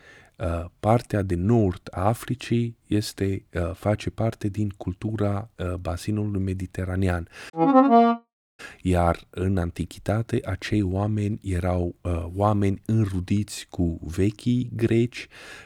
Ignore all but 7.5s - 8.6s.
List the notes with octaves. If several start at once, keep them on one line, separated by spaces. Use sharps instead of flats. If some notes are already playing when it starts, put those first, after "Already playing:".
E3
C#4
C4
C#4
A#3